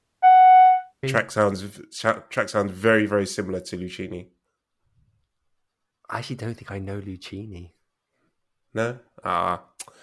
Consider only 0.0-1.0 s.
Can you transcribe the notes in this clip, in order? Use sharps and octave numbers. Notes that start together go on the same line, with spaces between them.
F#5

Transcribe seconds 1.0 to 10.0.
The track sounds track sounds very very similar to Luchini. I actually don't think I know Luchini. No, ah,